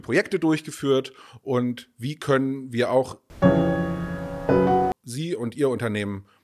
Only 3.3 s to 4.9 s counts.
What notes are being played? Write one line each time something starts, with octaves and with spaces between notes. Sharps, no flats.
F2 C#3 E3 C#5
F#2 C#3 F#3 B4
F#4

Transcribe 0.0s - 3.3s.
Projekte durchgeführt und wie können wir auch